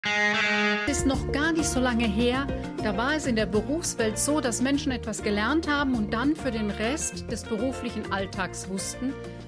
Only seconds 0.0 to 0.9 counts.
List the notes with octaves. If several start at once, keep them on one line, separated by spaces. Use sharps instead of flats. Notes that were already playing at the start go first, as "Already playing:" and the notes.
G#3
A3
G#3